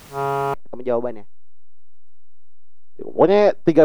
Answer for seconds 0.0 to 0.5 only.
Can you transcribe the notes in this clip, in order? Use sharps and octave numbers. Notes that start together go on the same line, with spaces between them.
C#3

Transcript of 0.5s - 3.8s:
ketemu jawabannya Pokoknya tiga